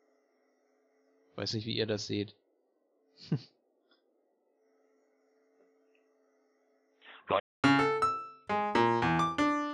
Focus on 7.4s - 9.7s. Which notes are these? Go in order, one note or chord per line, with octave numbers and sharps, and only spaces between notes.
C#3
A4
E6
G#3
A#2
E2
D6
D4